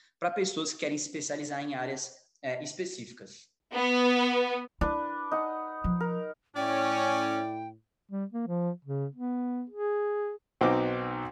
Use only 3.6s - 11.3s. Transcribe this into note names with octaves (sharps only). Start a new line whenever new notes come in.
B3
D4 E4 B4
D#4 F#5
F3
A#4
A2 C#4 E4 D5 G5
G3
A#3
F3
C#3
B3
G#4
B1 C4 D#4 F#4 D6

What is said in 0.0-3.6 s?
para pessoas que querem se especializar em áreas é, específicas.